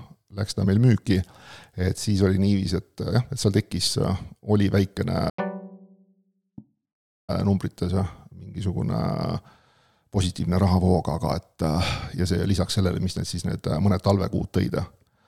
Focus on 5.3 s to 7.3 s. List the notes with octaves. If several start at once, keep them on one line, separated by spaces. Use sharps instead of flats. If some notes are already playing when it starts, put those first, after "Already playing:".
F#3 G3 B4 D5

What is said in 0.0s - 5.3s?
läks ta meil müüki. Et siis oli niiviisi, et jah, et seal tekkis, oli väikene